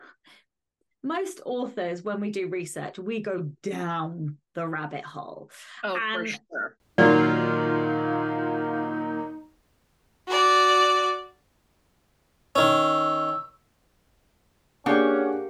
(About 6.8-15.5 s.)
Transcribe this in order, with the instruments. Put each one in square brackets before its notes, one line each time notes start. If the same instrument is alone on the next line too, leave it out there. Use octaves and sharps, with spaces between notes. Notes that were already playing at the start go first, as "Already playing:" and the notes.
[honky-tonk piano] A#2 D#3 F#3 [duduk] D#4 [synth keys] F4 F5 [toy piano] D5
[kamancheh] F#4 D5
[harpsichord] D#3 C#4 [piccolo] E6
[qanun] A#3 G4 C#6 [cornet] C#4 [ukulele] D4 [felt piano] G#4 F#5